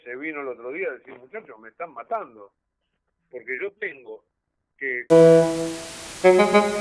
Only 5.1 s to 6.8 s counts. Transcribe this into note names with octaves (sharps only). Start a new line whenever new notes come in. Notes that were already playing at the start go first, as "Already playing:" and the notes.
Already playing: E3
F#3
G#3
G#3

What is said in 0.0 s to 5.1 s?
se vino el otro día a decir, muchachos, me están matando? Porque yo tengo que